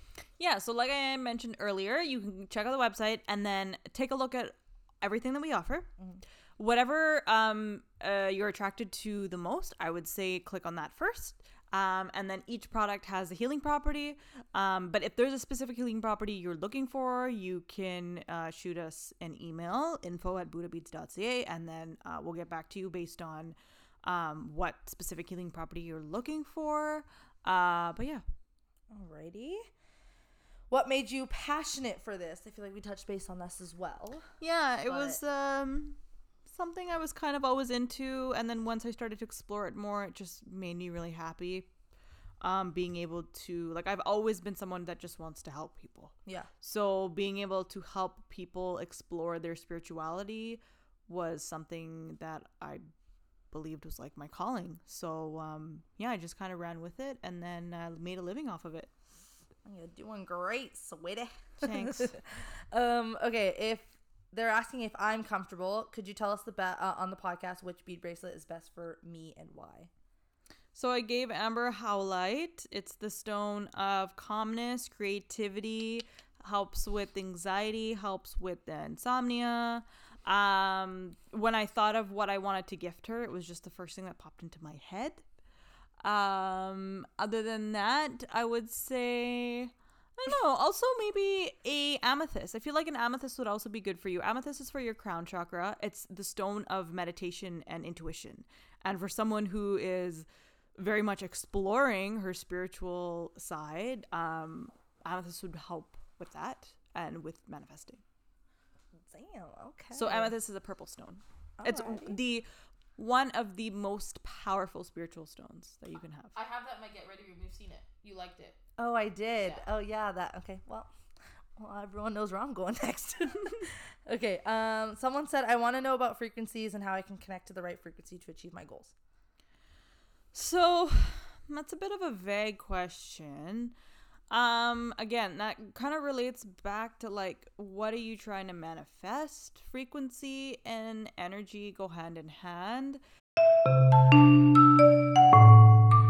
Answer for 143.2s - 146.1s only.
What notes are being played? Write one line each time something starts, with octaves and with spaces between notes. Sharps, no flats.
E5
C3
A5
D4
E6
D5
F#5
A2
D6